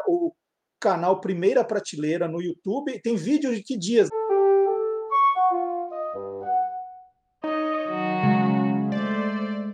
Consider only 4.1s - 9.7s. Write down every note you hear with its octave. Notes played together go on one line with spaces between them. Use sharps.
A4
G4
A4
C#6
F#5
F4
D#5
G2
F#5
D#4 C#5 D#5
D#3 F#3 F#4
C#3 G#3
A3 C5 D5